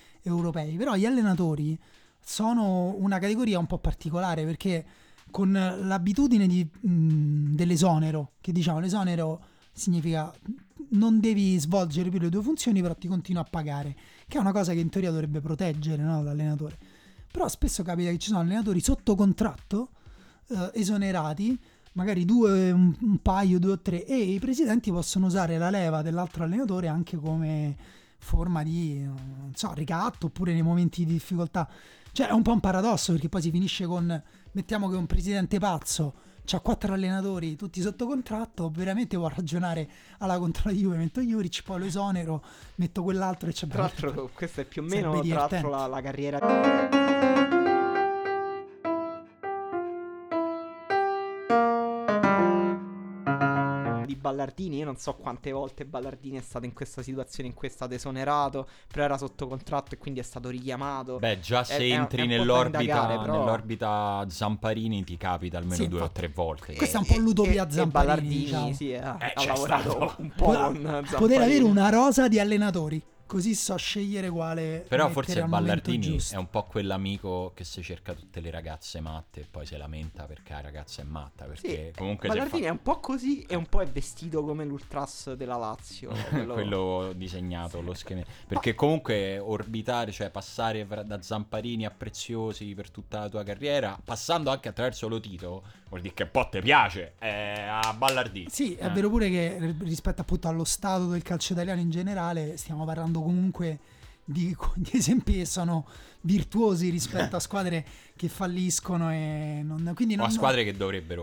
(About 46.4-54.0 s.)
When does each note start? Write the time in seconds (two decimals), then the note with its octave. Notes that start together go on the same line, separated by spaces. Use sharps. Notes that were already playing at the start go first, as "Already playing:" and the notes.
Already playing: G#3 A#3
46.49 C4
46.64 C#4
46.78 C4
46.92 C#4
47.08 C#4
47.22 C4
47.36 C#4
47.51 F4
47.66 G4
47.95 G4
48.25 G4
48.85 E4
49.43 G4
49.72 F4
50.31 E4
50.90 G4
51.50 A#3
52.08 G#3
52.23 G3
52.38 F3
53.26 C#3
53.41 C#3
53.56 C#3
53.85 A#2